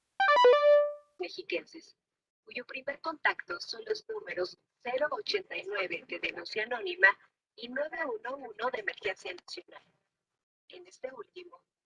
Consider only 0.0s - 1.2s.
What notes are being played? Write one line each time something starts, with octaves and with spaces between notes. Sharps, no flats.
G5
D5
B5
B4
D5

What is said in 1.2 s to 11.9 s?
mexiquenses, cuyo primer contacto son los números 089 de denuncia anónima y 911 de emergencia nacional. En este último,